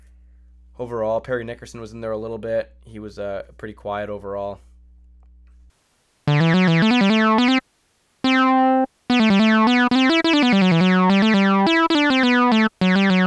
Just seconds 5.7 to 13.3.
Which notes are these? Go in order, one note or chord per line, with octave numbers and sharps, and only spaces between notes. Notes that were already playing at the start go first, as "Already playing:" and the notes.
D3
E3
F#3
E3
A3
B3
G3
A3
B3
C4
C4
B3
A3
G3
A3
B3
B3
C4
E4
E4
D4
B3
G3
F#3
E3
F#3
G3
A3
G3
E4
E4
D4
C4
B3
A3
F#3
G3
F#3